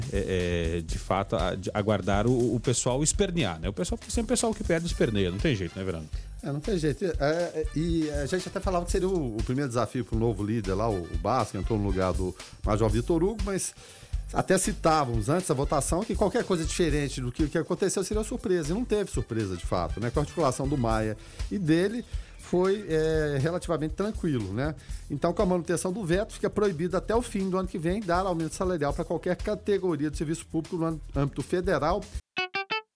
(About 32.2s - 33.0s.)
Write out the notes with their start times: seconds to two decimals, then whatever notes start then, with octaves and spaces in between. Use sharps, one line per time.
32.38 F#4
32.55 G4
32.72 A4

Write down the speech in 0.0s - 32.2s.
é, é, de fato, a- de aguardar o, o pessoal espernear, né? O pessoal sempre o pessoal que perde esperneia, não tem jeito, né, Verano? É, não tem jeito. É, é, e a gente até falava que seria o, o primeiro desafio para o novo líder lá, o, o Basco, que entrou no lugar do Major Vitor Hugo, mas até citávamos antes da votação que qualquer coisa diferente do que, que aconteceu seria surpresa. E não teve surpresa de fato, né? Com a articulação do Maia e dele foi é, relativamente tranquilo, né? Então, com a manutenção do veto, fica proibido até o fim do ano que vem dar aumento salarial para qualquer categoria de serviço público no âmbito federal,